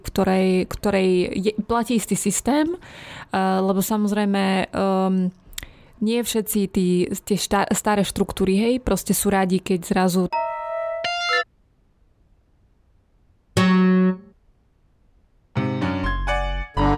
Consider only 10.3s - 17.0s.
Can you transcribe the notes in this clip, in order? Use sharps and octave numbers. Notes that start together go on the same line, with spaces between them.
D#5 E5 A#5
F5
F4 B4 E6 A6
F#3
G#2 C3
F#2 C#4 D4
F#1 C6 G#6
D5 F#5 G#5
G1 D3 A#5 B5